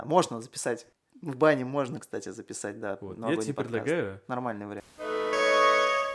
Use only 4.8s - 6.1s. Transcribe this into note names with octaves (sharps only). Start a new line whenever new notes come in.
A3 D#4 B4
C#5 D#5 C#6